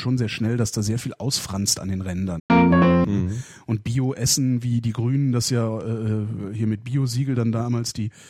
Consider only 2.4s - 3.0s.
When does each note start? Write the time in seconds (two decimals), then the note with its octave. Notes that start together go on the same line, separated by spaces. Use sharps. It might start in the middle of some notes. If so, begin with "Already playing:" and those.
2.50 F2 A#3 A#4
2.71 F2 C#5
2.82 C4 C5